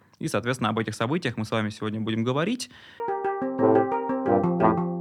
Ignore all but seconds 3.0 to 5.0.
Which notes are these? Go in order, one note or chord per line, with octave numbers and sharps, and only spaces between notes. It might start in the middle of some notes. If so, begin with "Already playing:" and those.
Already playing: A#4
G4
G4
C4
A2 C3 C4
G4
A#4
C4
G2 A#2 G4
F3
F2 A2 G4
F3